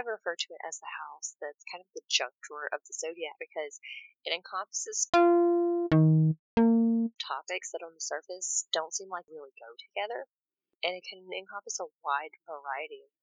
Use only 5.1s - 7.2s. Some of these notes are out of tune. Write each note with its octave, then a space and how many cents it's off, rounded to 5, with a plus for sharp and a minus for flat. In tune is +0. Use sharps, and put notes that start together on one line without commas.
F4 -20
D#3 +20
A#3 -30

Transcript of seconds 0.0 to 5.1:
refer to it as the house that's kind of the junk drawer of the zodiac because it encompasses